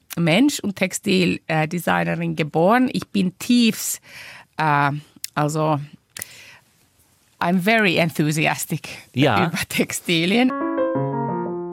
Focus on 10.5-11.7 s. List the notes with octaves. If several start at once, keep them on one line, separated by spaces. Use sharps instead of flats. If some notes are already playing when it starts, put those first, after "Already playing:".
Already playing: C#4
E4
C5
C#3
A#3
F3
F3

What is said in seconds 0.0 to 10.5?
Mensch und Textildesignerin geboren. Ich bin tiefs, äh, also I'm very enthusiastic ja. über Textilien.